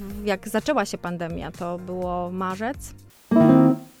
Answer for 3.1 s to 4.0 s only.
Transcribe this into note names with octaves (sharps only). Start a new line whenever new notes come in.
D#3 A#3 C4 E4 F4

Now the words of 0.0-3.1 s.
jak zaczęła się pandemia, to było marzec,